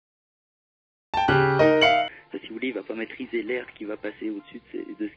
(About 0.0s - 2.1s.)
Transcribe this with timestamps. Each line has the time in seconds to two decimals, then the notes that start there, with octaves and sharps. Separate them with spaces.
1.14 G5 A5
1.28 C#3 G4 F#6
1.59 D#4 A#4 D#5
1.81 E5 F5 C#7 F#7